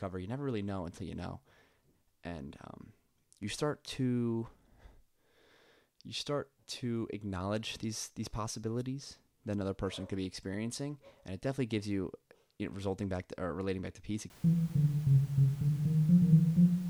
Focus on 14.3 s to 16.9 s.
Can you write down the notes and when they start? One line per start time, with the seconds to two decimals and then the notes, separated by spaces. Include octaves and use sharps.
14.44 E3
14.75 D3
15.07 C#3
15.37 C#3
15.61 D3
15.85 D#3
16.09 F3
16.22 D#3
16.33 E3
16.56 F3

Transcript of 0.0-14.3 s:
cover. You never really know until you know and um, you start to you start to acknowledge these these possibilities that another person could be experiencing, and it definitely gives you, you know, resulting back to, or relating back to peace. It